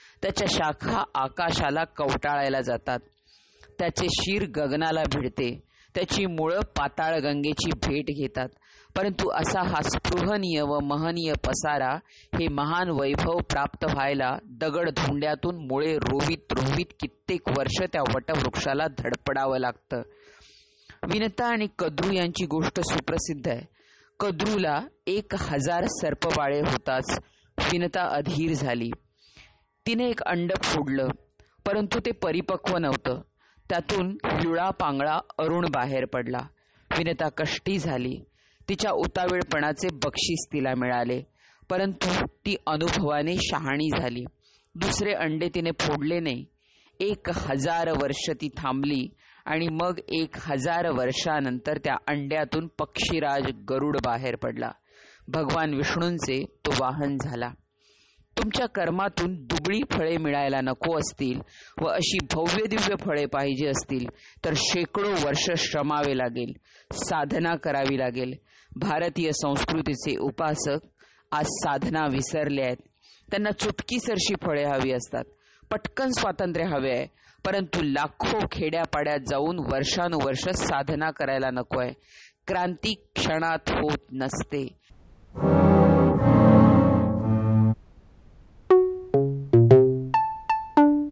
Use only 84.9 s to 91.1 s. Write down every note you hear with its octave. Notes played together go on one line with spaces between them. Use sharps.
F2 D#3 E3 G3 B3 C#4
A#1 F#2 D#3 A3 C4 C#4
A2
F#4
C#3
A#2
C3
A5
A5
D4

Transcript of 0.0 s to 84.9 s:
त्याच्या शाखा आकाशाला कवटाळायला जातात. त्याचे शीर गगनाला भिडते. त्याची मुळं पाताळ गंगेची भेट घेतात. परंतु असा हा स्पृहनीय व महनीय पसारा हे महान वैभव प्राप्त व्हायला दगड धोंड्यातून मुळे रोवित रोवित कित्येक वर्ष त्या वटवृक्षाला धडपडावं लागतं. विनता आणि कद्रू यांची गोष्ट सुप्रसिद्ध आहे. कद्रूला एक हजार सर्पबाळे होताच विनता अधीर झाली. तिने एक अंड फोडलं परंतु ते परिपक्व नव्हतं. त्यातून लुळा पांगळा अरुण बाहेर पडला. विनता कष्टी झाली. तिच्या उतावीळपणाचे बक्षीस तिला मिळाले. परंतु ती अनुभवाने शहाणी झाली. दुसरे अंडे तिने फोडले नाही. एक हजार वर्ष ती थांबली आणि मग एक हजार वर्षानंतर त्या अंड्यातून पक्षीराज गरुड बाहेर पडला. भगवान विष्णूंचे तो वाहन झाला. तुमच्या कर्मातून दुबळी फळे मिळायला नको असतील व अशी भव्य दिव्य फळे पाहिजे असतील तर शेकडो वर्ष श्रमावे लागेल साधना करावी लागेल. भारतीय संस्कृतीचे उपासक आज साधना विसरले आहेत. त्यांना चुटकीसरशी फळे हवी असतात. पटकन स्वातंत्र्य हवे आहे. परंतु लाखो खेड्यापाड्यात जाऊन वर्षानुवर्ष साधना करायला नको आहे. क्रांती क्षणात होत नसते.